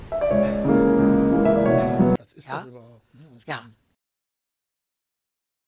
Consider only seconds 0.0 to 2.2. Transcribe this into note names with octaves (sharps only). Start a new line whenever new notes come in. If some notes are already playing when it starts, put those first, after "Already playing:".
E5
D5
C#2 C#5
C#3 E3 A#3
C#2
C#3 E3 A#3
E5
D5
B2 C#5
F#3 B3